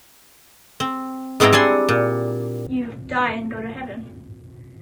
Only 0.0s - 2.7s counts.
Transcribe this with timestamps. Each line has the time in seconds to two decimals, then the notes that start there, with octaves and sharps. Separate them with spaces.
0.80 C4
1.40 G#2 B3 C4 E4 G5 A#5
1.53 G3 D4 F#5 G#5 C6
1.89 A#2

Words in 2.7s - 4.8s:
you die and go to heaven.